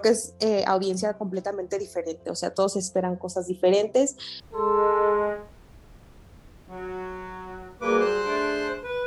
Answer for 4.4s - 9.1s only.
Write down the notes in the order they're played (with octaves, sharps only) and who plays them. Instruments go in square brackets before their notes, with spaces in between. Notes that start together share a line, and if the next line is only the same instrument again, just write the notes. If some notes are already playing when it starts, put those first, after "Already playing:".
[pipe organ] G#3 [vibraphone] G#4 C6 [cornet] A4
[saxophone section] F#3
[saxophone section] F#3 G3 G#4 [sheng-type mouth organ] A#3 B4 D6
[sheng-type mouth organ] C5 C6 F#6
[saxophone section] A3 D4 G#4
[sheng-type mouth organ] B4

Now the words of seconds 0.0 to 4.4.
que es eh, audiencia completamente diferente, o sea, todos esperan cosas diferentes.